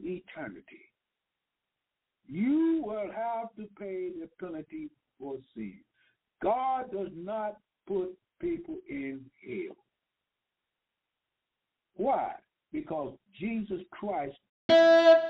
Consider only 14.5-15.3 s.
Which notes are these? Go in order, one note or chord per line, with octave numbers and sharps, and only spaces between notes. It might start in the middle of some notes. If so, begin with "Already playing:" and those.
E4